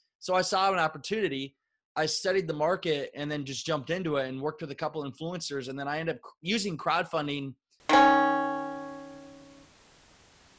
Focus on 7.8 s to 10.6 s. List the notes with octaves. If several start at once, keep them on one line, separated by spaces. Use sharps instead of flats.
D#3 C#4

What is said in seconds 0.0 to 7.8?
So I saw an opportunity. I studied the market and then just jumped into it and worked with a couple influencers. And then I ended up using crowdfunding